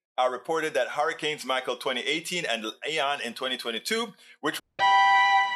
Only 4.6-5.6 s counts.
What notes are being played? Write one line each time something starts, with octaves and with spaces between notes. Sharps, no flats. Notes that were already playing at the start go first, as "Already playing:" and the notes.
G5 B5